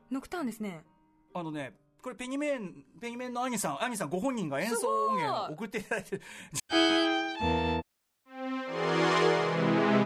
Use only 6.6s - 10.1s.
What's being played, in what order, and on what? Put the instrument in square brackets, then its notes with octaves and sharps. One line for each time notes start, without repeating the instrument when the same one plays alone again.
[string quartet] E4 G#4 F#5 G#5 G6
G5
E2 A#3 A5
[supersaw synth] C4
E3 F#4 G#4 A#4 D5 C6
C3 E3 G#3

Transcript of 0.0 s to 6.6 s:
ノクターンですね。あのね、これペニメン、ペニメンの兄さん、兄さんご本人が演奏音源を送っていただいて